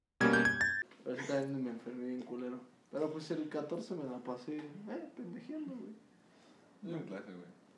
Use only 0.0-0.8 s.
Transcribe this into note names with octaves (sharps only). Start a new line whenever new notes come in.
B2 G3 A#3 C#4 G#6
G6
G#6
A6